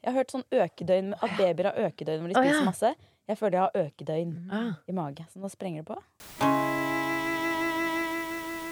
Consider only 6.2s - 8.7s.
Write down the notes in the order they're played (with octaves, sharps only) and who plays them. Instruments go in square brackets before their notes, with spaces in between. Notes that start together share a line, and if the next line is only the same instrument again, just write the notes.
[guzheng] C#3 C#4 [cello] E4 [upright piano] D#5 G#5 C6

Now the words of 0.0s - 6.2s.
Jeg har hørt sånn økedøgn, at babyer har økedøgn når de spiser masse. Jeg føler jeg har økedøgn Ah. i mage, så nå sprenger det på.